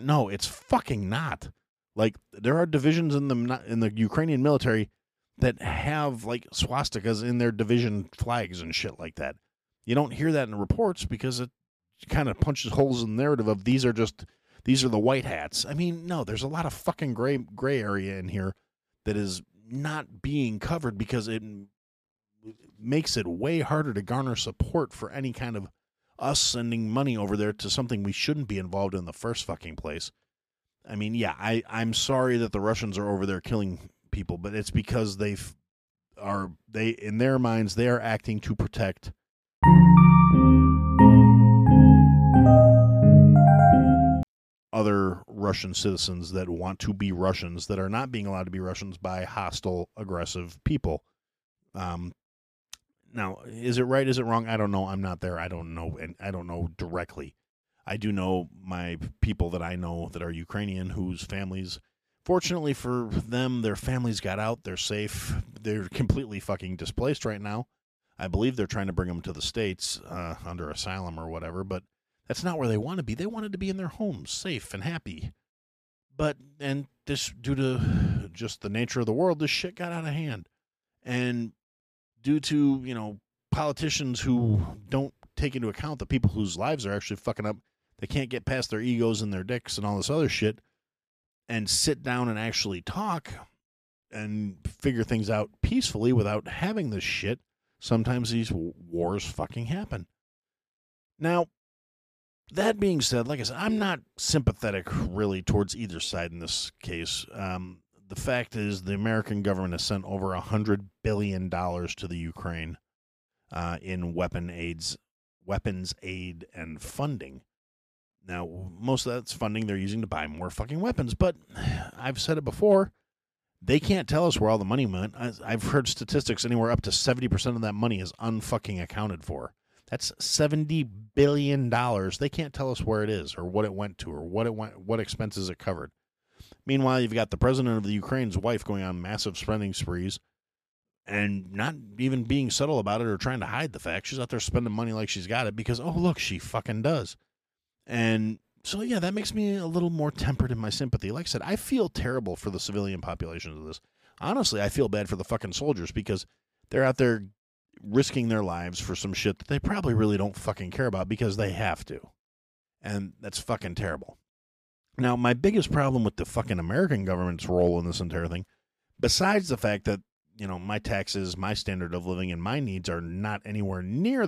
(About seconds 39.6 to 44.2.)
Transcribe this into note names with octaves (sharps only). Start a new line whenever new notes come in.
D#2 D3 F3 A#5
D6
D#2 D#3 G3 C4
A#2 G#3 C4 A#5
D#2 D3 G#3 C4 G#5
A#2 G3 C4 G5
D#5
D#5
G2 D3 G#3
F5
G5
F5
D#2 D#3 G3 C4